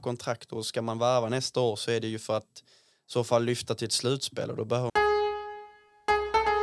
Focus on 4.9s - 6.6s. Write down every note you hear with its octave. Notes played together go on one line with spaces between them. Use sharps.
G#4
G#4
A4
G#4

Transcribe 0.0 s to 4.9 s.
kontrakt och ska man värva nästa år så är det ju för att i så fall lyfta till ett slutspel och då behöver